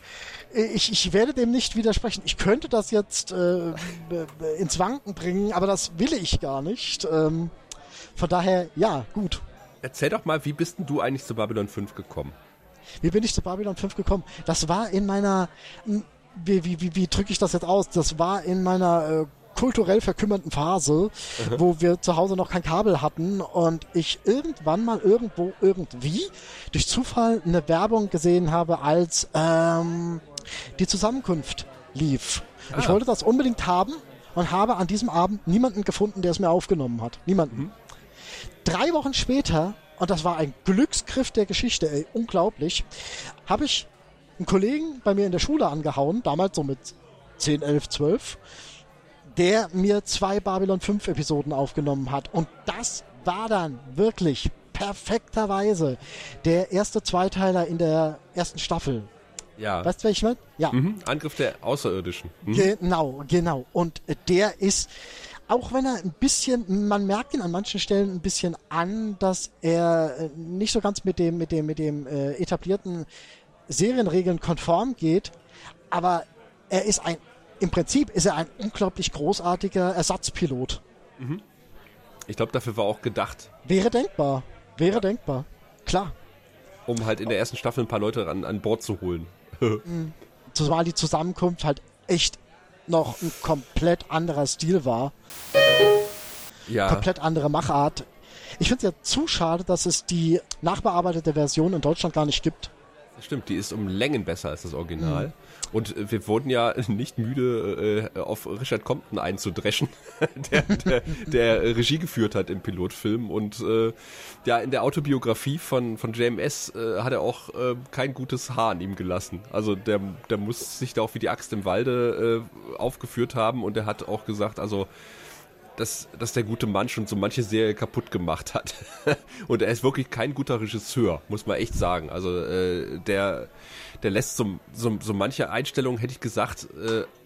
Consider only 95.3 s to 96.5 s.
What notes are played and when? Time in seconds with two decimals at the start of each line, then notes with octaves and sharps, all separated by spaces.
95.54 C#5 D#5
95.67 B4
95.79 G#4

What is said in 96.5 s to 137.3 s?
ja. komplett andere Machart. Ich finde es ja zu schade, dass es die nachbearbeitete Version in Deutschland gar nicht gibt. Stimmt, die ist um Längen besser als das Original. Mhm. Und äh, wir wurden ja nicht müde, äh, auf Richard Compton einzudreschen, der, der, der Regie geführt hat im Pilotfilm. Und äh, ja, in der Autobiografie von, von JMS äh, hat er auch äh, kein gutes Haar an ihm gelassen. Also der, der muss sich da auch wie die Axt im Walde äh, aufgeführt haben und er hat auch gesagt, also dass, dass der gute Mann schon so manche Serie kaputt gemacht hat. und er ist wirklich kein guter Regisseur, muss man echt sagen. Also äh, der, der lässt so, so, so manche Einstellungen, hätte ich gesagt, äh,